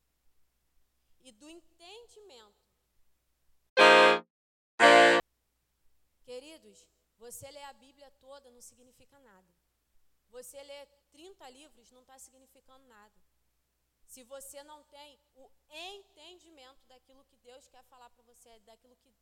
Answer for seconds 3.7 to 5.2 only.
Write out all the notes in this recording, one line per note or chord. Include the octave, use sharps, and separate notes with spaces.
F3 A#3 D#4 G#4 C5
A#2 F3 A#3 D4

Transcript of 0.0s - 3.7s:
e do entendimento.